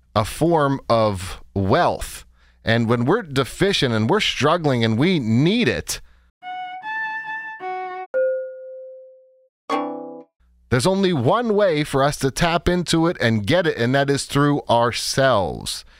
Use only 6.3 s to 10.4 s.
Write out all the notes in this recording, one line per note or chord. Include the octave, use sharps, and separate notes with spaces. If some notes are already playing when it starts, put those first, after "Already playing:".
F#5
A5
A5
F#4
C5
E3 C4 D4 C#6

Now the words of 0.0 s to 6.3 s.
a form of wealth. And when we're deficient and we're struggling and we need it,